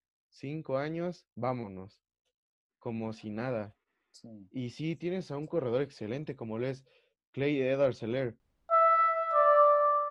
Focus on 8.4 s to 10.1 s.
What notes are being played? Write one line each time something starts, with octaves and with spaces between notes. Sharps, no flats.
E5
D5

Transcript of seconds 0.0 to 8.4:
cinco años, vámonos, como si nada. Y sí, tienes a un corredor excelente como lo es Clay Edwards